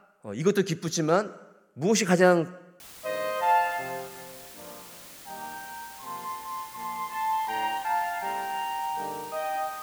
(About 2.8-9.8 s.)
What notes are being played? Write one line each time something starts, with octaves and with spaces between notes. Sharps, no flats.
G2 D#3 A#3 D#4 C5 D#5
F5 A5
C3 F3 C4
G2 F3 A#3 D4
D#3 G3 A#3 D#4 G5 A#5
C3 F3 A#3 A5 C6
A#2 F3 A#3 A5 C6
A5 C6
A2 A3 D4 G5 A#5
F5 A5
A2 G3 C4 G5 A#5
D3 G3 A#3 D#4
D#5 G5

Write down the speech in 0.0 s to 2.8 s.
어, 이것도 기쁘지만 무엇이 가장